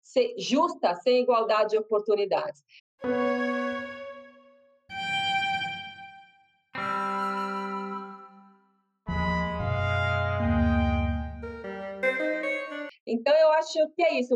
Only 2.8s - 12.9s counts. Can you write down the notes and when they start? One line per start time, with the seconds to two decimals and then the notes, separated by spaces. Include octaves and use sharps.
3.04 B3 C#5
4.94 G5
6.75 G3 C4 B5 E6 F6
9.08 D#2 F3 G#3 B5
9.60 F#2 B2 F5
10.40 D2 A#3 G5
11.43 A#4
11.64 G3
12.03 C5
12.19 D#4
12.43 C#5
12.71 D4